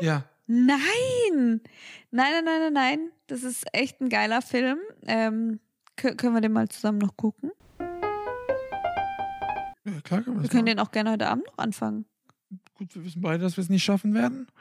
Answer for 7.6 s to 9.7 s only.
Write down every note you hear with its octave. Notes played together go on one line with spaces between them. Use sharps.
F4
G#4
B4
C5
G5
F5
G5
G5
G5
G#5
G5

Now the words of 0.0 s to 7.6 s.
Ja, Nein! Nein, nein, nein, nein, nein. Das ist echt ein geiler Film. Ähm, kö- können wir den mal zusammen noch gucken?